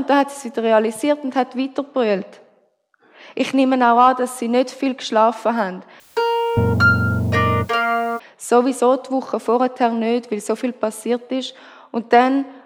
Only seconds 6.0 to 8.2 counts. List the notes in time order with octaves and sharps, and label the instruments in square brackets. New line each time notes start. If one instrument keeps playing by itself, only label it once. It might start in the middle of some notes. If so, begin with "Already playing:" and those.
[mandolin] A#4
[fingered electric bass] F#2 A#2
[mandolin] F6
D4 A#4 D#5
A#3 F5